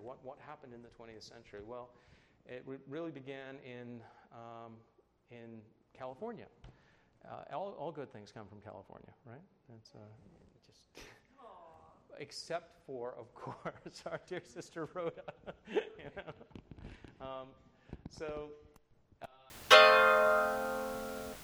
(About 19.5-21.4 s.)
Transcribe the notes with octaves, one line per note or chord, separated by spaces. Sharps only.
A3 C4 D#5 F5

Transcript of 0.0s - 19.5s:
What, what happened in the 20th century? Well, it re- really began in, um, in California. Uh, all, all, good things come from California, right? That's uh, just. Except for, of course, our dear sister Rhoda. you know? um, so uh,